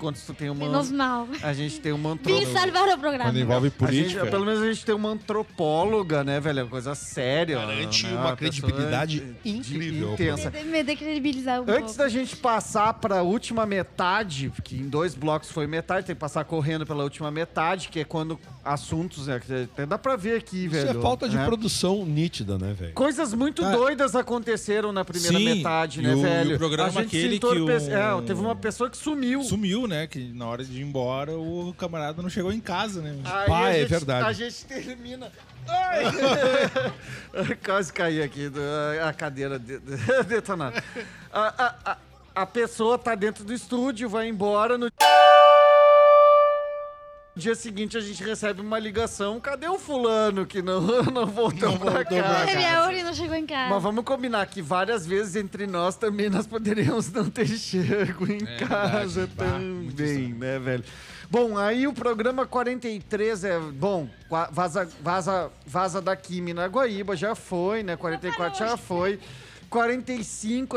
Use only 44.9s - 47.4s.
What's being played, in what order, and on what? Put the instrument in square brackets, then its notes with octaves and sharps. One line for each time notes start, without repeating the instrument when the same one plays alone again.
[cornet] D5 [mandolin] F#5 G5 A5